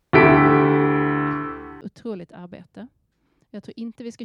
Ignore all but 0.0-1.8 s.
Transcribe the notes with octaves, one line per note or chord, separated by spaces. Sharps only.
D2 E4 G4 A4 B6 D7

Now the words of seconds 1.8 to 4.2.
otroligt arbete. Jag tror inte vi ska